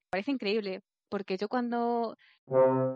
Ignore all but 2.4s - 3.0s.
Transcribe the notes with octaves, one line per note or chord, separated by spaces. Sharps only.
C3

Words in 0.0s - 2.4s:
Parece increíble porque yo cuando